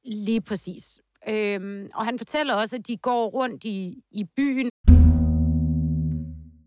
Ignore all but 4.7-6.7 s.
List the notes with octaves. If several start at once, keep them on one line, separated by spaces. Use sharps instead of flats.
D#2 B3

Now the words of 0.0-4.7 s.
Lige præcis. Øhm, og han fortæller også, at de går rundt i, i byen.